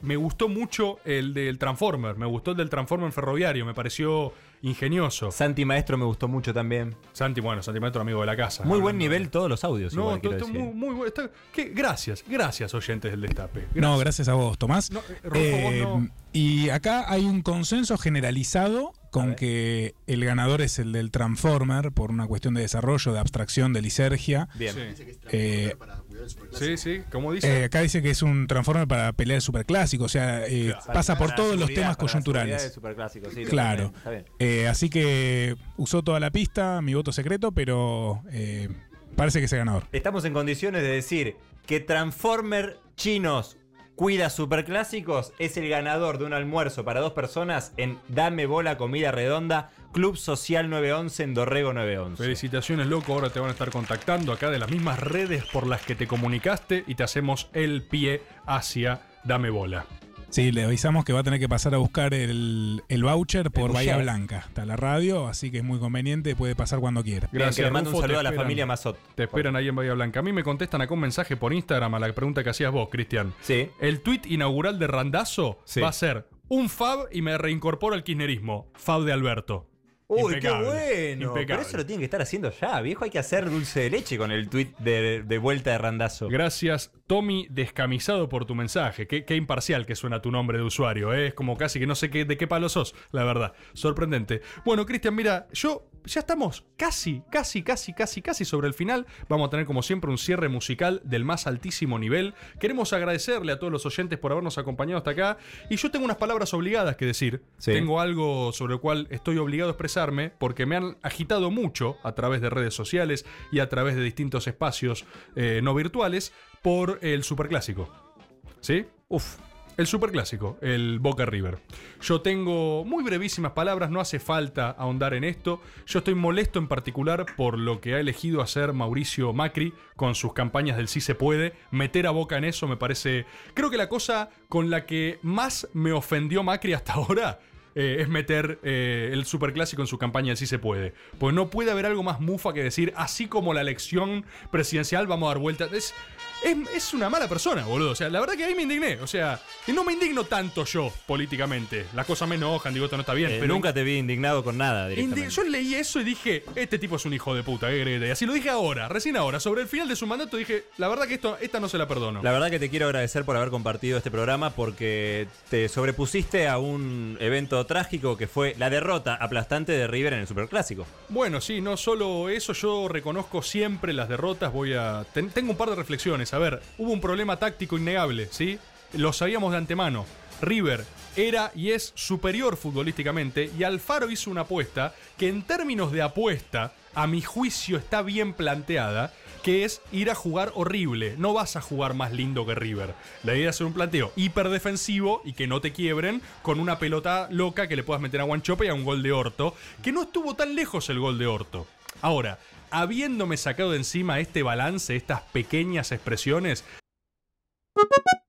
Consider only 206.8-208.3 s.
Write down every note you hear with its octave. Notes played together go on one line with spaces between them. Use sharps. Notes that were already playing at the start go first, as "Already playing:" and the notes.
G#4
C#5
F#5